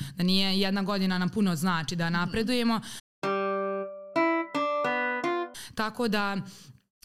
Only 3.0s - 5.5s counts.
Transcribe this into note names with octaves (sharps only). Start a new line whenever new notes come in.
G3
E4
D4
B3
F4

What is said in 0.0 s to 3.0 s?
Da nije jedna godina nam puno znači da napredujemo.